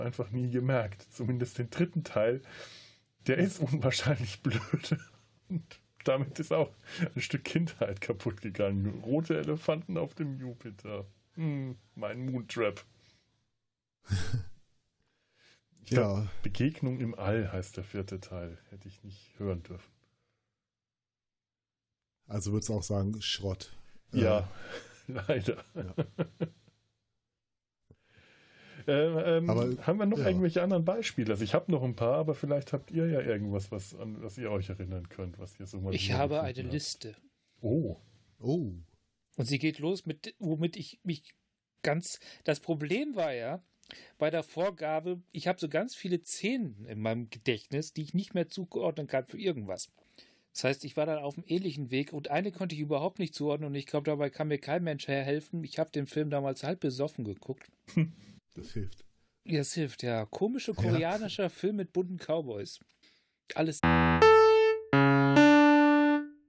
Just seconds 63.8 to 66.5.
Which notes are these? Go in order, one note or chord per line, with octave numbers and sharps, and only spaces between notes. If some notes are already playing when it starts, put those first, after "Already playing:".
E2
A4
C#3
D4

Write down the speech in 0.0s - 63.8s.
einfach nie gemerkt. Zumindest den dritten Teil, der ist unwahrscheinlich blöde. Und damit ist auch ein Stück Kindheit kaputt gegangen. Rote Elefanten auf dem Jupiter. Hm, mein Moontrap. Ja. Begegnung im All heißt der vierte Teil. Hätte ich nicht hören dürfen. Also würdest du auch sagen, Schrott. Ja, äh, leider. Ja. ähm, ähm, aber, haben wir noch ja. irgendwelche anderen Beispiele? Also ich habe noch ein paar, aber vielleicht habt ihr ja irgendwas, was, an was ihr euch erinnern könnt, was ihr so mal. Ich habe eine habt. Liste. Oh. Oh. Und sie geht los mit, womit ich mich ganz. Das Problem war ja, bei der Vorgabe, ich habe so ganz viele Szenen in meinem Gedächtnis, die ich nicht mehr zuordnen kann für irgendwas. Das heißt, ich war dann auf einem ähnlichen Weg und eine konnte ich überhaupt nicht zuordnen und ich glaube, dabei kann mir kein Mensch helfen. Ich habe den Film damals halb besoffen geguckt. Das hilft. Ja, das hilft, ja. Komische koreanischer ja. Film mit bunten Cowboys. Alles